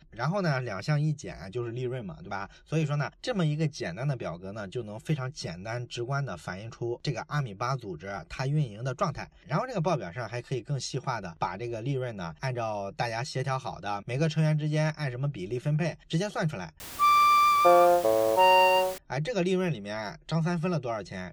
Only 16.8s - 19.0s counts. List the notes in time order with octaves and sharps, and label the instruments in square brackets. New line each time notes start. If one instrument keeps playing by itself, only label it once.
[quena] D6
[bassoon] F3
A2
[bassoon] F#3 [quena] A#5